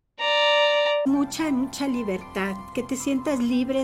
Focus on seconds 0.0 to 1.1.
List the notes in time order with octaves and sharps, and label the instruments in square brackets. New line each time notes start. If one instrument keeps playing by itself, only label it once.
[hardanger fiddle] D5 A#5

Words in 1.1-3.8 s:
mucha, mucha libertad, que te sientas libre